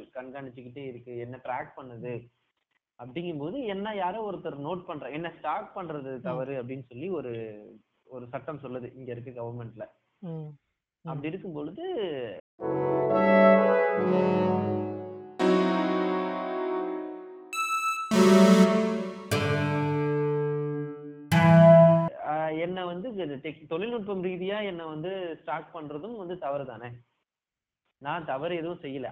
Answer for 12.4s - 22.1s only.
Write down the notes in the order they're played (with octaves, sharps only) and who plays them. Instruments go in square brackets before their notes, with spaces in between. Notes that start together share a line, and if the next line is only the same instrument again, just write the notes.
[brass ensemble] F#1 G#2 F#3 E4 A4 B4
G3 D4 A4 C#5 E5
G#4 B4
G#2 D3 F#3
[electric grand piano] F#3 C4 D#4 E4 F#4
[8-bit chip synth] E6
F#3 G3 A3
[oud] D3 D5
E3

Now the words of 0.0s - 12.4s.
கண்காணிச்சுக்கிட்டே இருக்கு. என்ன ட்ராக் பண்ணுது? அப்படிங்கும்போது என்ன யாரோ ஒருத்தர் நோட் பண்ற என்ன ஸ்டாக் பண்றது தவறு அப்படின்னு சொல்லி ஒரு ஒரு சட்டம் சொல்லுது இங்க இருக்கு கவர்மெண்ட்ல அப்படி இருக்கும் பொழுது